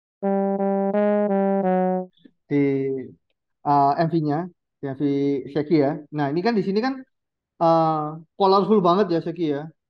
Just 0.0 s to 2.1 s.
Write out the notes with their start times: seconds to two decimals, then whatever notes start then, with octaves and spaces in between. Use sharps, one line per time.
0.23 G3
0.59 G3
0.93 G#3
1.28 G3
1.63 F#3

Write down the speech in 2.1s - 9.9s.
di uh, MV-nya di MV Sheki ya. Nah ini kan di sini kan uh, colorful banget ya Sheki ya.